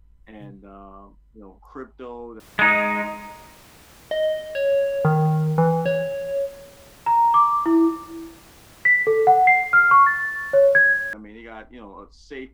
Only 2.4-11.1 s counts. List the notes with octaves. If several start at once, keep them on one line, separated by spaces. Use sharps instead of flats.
G#3 D#4
D#5
C#5
D#3
E3
C#5
A#5
D6
E4
B6
A4
F#5
C7
F6
C#6
A6
C#5
G#6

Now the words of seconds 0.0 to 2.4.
and uh, you know, crypto.